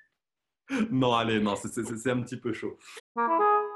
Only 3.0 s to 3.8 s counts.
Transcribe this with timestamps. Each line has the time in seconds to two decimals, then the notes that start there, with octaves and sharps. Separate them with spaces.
3.17 A#3
3.28 E4
3.39 G#4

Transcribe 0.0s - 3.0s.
Non, allez, non, c'est un petit peu chaud.